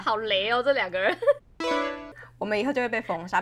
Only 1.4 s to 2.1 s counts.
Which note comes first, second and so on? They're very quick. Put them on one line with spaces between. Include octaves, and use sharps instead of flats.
E4 B4 C#5 D4